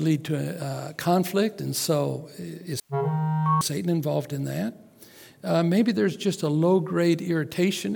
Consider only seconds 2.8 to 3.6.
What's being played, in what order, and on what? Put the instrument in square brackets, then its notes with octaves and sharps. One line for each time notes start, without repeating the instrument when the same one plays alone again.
[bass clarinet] C#3
D#3
[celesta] C#6